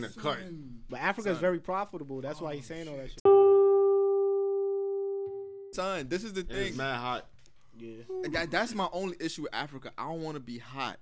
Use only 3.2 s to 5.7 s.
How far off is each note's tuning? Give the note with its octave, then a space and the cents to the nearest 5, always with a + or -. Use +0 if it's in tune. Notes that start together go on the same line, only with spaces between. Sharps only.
G4 +15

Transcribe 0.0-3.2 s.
In a cut. But Africa's very profitable. That's why he's oh, saying all that shit.